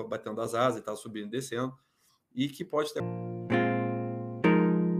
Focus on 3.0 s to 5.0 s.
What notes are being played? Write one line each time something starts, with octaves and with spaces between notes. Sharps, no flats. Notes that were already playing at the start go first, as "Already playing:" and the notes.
Already playing: A#2 F3 A#3 D4 F4
A#2 G#3 C4 F4
F3 G#3 D#4 A#4